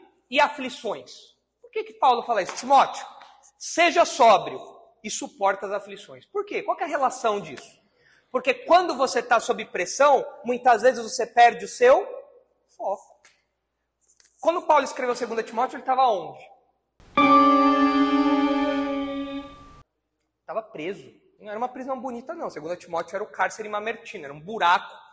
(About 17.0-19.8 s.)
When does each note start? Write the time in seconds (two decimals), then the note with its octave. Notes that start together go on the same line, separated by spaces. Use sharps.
17.17 C#4 D4 G#4 G5 D6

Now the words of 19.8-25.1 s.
Estava preso. Não era uma prisão bonita, não. 2 Timóteo era o cárcere Mamertino, era um buraco,